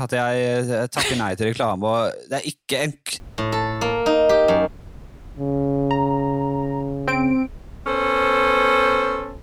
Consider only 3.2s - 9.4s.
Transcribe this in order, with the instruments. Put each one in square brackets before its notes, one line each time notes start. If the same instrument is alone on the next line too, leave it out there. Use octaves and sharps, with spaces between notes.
[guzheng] A2
A4
A#3
D#4
G4
F#2
[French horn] C#3
[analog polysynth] A#5
C4 D7
[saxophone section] B3 C#4 A4 C5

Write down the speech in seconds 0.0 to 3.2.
At jeg takker nei til reklame. Og det er ikke en,